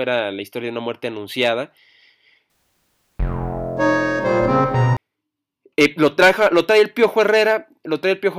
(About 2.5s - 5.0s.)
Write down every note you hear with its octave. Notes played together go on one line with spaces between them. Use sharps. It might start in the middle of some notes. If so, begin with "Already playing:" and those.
F1
D#4 C#5
A#2 G3 C5
C#3 C4
B2 A#5